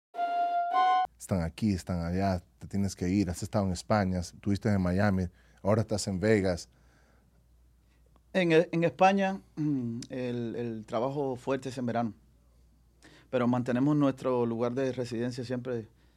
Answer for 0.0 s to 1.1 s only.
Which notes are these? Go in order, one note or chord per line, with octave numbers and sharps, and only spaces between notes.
F5
F#5 C6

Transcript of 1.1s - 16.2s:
Están aquí, están allá, te tienes que ir. Has estado en España, estuviste en Miami, ahora estás en Vegas. En, en España el, el trabajo fuerte es en verano, pero mantenemos nuestro lugar de residencia siempre